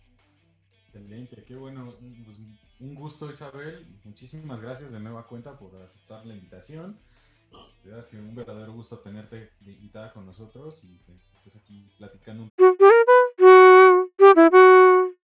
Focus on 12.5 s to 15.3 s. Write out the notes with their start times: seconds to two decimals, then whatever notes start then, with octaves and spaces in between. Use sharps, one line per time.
12.59 F#4
12.80 G4
12.90 A#4
13.07 B4
13.40 F#4
14.20 G4
14.36 E4
14.52 F#4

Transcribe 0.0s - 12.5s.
Excelente, qué bueno, pues, un gusto Isabel, muchísimas gracias de nueva cuenta por aceptar la invitación es que un verdadero gusto tenerte invitada con nosotros y que estés aquí platicando un